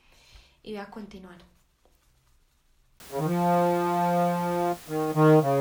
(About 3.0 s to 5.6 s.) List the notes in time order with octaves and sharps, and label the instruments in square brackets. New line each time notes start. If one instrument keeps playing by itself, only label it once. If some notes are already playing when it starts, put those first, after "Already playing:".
[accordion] C#3
D#3
F3
D#3
D#3
C#3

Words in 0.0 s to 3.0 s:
Y voy a continuar.